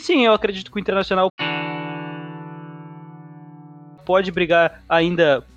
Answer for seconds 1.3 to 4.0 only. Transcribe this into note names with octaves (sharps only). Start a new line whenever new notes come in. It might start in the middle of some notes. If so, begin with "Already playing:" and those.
D3 E3 D4 F#4